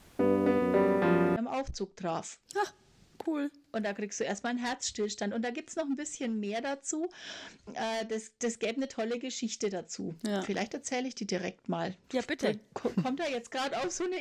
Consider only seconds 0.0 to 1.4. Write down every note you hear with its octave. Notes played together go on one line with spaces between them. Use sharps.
G2 B3
B3
F#2
G3
F#2 F3